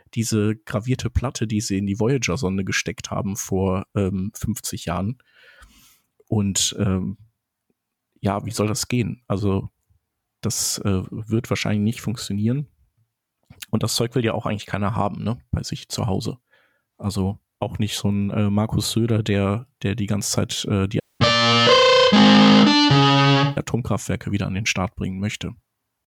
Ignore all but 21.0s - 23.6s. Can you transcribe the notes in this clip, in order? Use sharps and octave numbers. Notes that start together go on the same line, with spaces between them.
A#2 D5
B4 C5
G#3 C4
D4
C#3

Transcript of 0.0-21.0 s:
diese gravierte Platte, die sie in die Voyager-Sonde gesteckt haben vor ähm, 50 Jahren. Und ähm, ja, wie soll das gehen? Also das äh, wird wahrscheinlich nicht funktionieren. Und das Zeug will ja auch eigentlich keiner haben, ne, bei sich zu Hause. Also auch nicht so ein äh, Markus Söder, der, der die ganze Zeit äh, die